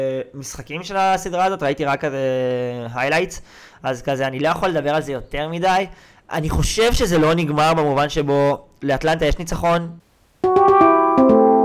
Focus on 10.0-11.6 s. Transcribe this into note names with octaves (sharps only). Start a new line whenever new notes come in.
F#4
G4
G4
E4
C4
A3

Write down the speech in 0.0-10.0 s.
משחקים של הסדרה הזאת, ראיתי רק כזה highlights, אז כזה אני לא יכול לדבר על זה יותר מדי. אני חושב שזה לא נגמר במובן שבו לאטלנטה יש ניצחון